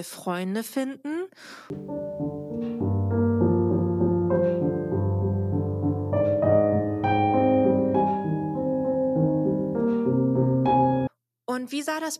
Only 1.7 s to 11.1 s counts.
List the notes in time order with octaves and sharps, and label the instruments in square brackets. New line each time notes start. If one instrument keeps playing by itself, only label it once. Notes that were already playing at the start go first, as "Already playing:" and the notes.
Already playing: [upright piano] D3 G3
D4
D3
A#3
G2
A#3
F3
F3
F3
G3 C5
D3
G2
G3
D3
D3
G#2 D5
G#2 D#5
G#2
G#2 G5
C4
G3
G3 G#5
D#3
C4
C4
D#3
G3
A#3
C3
C3
C3 G#5